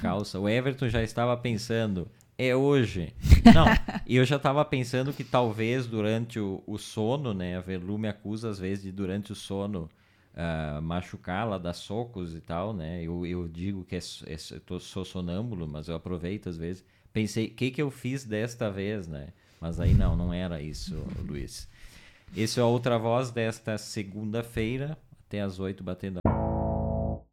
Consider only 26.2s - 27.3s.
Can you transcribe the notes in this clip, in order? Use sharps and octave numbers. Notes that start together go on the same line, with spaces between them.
A1 E2 C3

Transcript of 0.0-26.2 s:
calça, o Everton já estava pensando, é hoje. Não, e eu já estava pensando que talvez durante o, o sono, né, a Velu me acusa às vezes de durante o sono ah, machucá-la, dar socos e tal, né, eu, eu digo que é, é, tô, sou sonâmbulo, mas eu aproveito às vezes. Pensei, o que que eu fiz desta vez, né? Mas aí não, não era isso, Luiz. Esse é a outra voz desta segunda-feira, até às oito, batendo